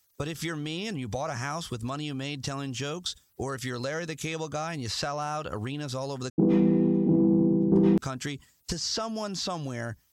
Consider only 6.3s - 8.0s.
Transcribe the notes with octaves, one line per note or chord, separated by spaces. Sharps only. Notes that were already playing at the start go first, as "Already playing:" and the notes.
E3 G3 B3
E3 G3 B3
E3 G3 B3 G4